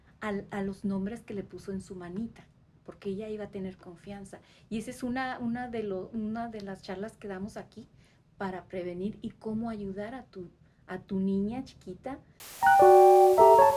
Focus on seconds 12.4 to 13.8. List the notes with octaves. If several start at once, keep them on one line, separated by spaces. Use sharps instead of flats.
G5 A#5 F#6
F#4 D5
G4 A4 E5 A#5
C#5 A5